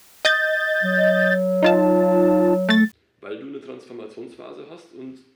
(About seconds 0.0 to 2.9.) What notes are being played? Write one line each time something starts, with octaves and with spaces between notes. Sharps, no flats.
D#5 G6 A6
F#3
D#4 F4 A5
A3 A6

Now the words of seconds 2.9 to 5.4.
weil du eine Transformationsphase hast und